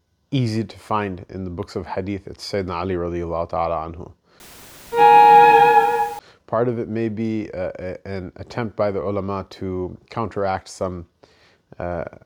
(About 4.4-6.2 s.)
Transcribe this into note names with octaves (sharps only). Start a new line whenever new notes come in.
A#4 G#5